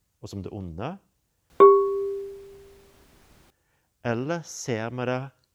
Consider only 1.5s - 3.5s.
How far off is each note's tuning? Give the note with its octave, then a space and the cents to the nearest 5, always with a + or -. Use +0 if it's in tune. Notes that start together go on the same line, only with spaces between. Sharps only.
G4 +15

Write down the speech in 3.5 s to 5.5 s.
Eller ser vi det